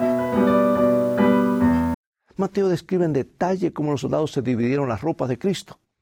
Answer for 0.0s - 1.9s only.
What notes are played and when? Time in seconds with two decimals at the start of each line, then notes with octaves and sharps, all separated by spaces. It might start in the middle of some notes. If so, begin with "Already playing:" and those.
Already playing: B2 E5
0.18 B4
0.32 G3 B3
0.47 D5
0.75 B2 D5
1.18 G3 B3 B4
1.60 E2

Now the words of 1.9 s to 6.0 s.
Mateo describe en detalle cómo los soldados se dividieron las ropas de Cristo